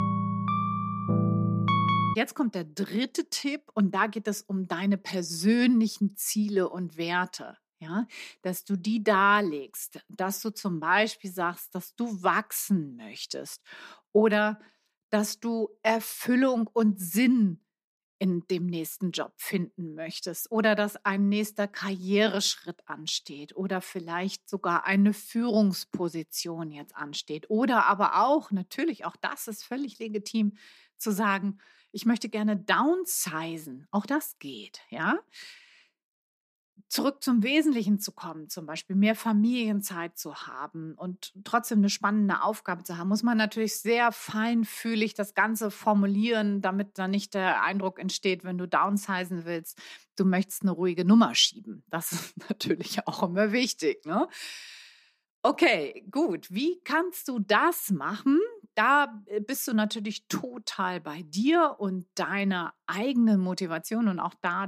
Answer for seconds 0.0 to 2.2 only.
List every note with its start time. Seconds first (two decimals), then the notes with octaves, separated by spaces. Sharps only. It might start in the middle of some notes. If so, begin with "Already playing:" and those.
Already playing: A2 E3 G3 C#6
0.48 D6
1.08 A2 E3 G3
1.68 C#6
1.88 C#6